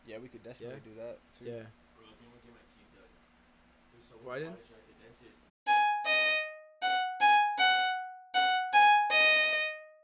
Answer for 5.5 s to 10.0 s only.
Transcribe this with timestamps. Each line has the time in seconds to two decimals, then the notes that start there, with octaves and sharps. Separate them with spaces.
5.67 G#5
6.06 D#5
6.82 F#5
7.21 G#5
7.58 F#5
8.35 F#5
8.73 G#5
9.11 D#5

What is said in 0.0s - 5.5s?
Yeah, we could definitely do that too. Yeah. Bro, I think I'm gonna get my teeth done. There's so Why didn't- at the dentist.